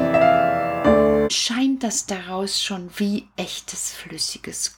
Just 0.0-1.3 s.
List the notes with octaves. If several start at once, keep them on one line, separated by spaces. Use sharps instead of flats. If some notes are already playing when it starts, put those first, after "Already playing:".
Already playing: F2 C3 E3 D5 E5
E5
F5
D2 D3 A3 D5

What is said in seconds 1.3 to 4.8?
scheint das daraus schon wie echtes flüssiges